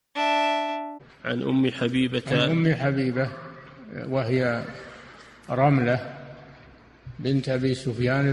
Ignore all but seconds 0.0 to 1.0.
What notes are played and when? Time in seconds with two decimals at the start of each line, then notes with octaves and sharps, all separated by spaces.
0.15 D4 E5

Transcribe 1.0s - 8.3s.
عن أم حبيبة عن أم حبيبة وهي رملة. بنت أبي سفيان